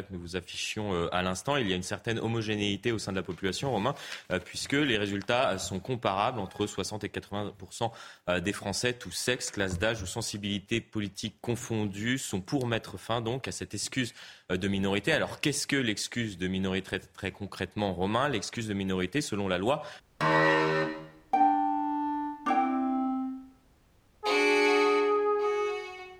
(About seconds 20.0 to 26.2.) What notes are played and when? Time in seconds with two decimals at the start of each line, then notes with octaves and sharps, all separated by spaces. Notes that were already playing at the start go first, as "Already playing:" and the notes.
20.21 D#2
21.33 D4 G5
22.46 C4 D4 E4 G5
24.25 D4 F#4 G#4
25.39 F#4